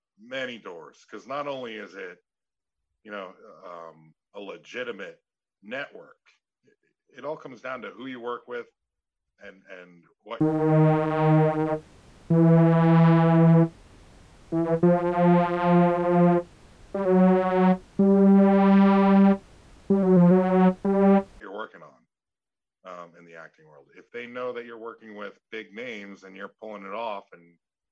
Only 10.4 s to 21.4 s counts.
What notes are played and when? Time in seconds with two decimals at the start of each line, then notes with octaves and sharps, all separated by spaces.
10.41 D#3
12.30 E3
14.52 E3
14.83 F3
16.94 G3
17.05 F#3
17.99 G3
19.90 G3
20.03 F#3
20.16 F3
20.31 F#3
20.85 G3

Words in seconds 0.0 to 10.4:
many doors because not only is it you know um, a legitimate network it, it, all comes down to who you work with and and what